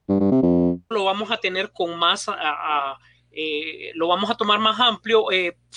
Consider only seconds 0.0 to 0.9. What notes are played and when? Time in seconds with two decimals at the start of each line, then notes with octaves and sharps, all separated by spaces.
0.09 G2
0.20 G2
0.31 C3
0.43 F2